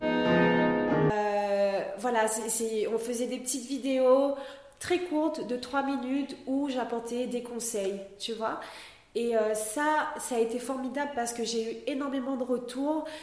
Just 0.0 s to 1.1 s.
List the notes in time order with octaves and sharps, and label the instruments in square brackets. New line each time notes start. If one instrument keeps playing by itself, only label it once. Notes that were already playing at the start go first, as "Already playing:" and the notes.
Already playing: [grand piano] F3 G#3 B3 [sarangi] D#4
[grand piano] F3 G#3 B3
D#3 A#3 D4 G#4